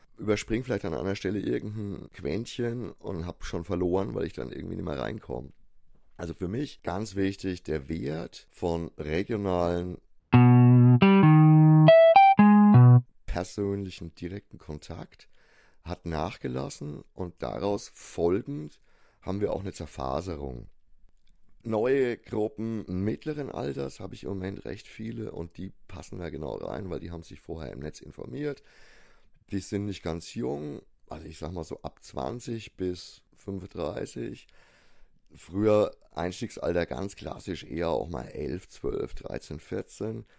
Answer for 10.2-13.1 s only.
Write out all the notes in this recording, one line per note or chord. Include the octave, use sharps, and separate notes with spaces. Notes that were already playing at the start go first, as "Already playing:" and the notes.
B2
G3
D#3
E5
G5
G#3
B2